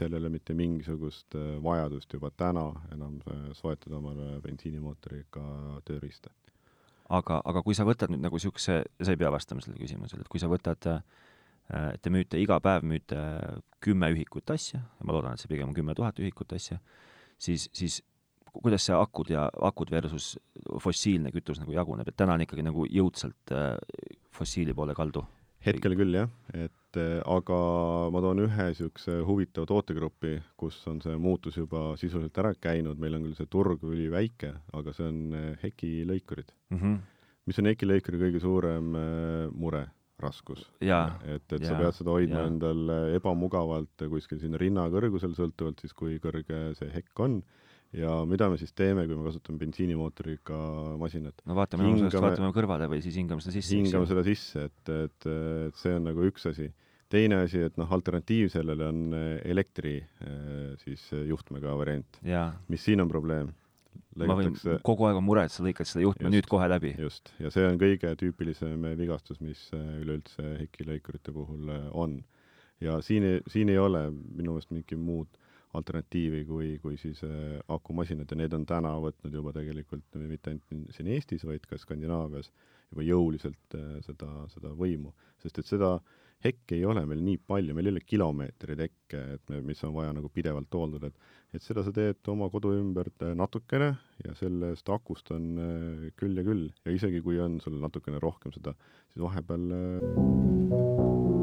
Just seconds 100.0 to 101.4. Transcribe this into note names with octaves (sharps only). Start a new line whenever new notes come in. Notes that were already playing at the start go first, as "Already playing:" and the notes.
Already playing: E1 B4
C2
F#3
B2
B1
F3